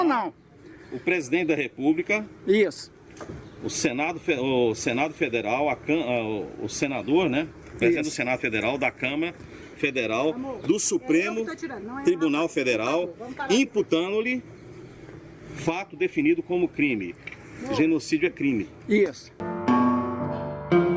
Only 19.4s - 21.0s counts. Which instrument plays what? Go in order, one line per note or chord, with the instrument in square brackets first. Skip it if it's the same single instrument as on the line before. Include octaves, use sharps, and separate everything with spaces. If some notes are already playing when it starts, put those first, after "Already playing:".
Already playing: [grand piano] G2 F3 A3 D4
[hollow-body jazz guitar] B2
[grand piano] D2 D3 G3 D4
[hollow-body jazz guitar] F3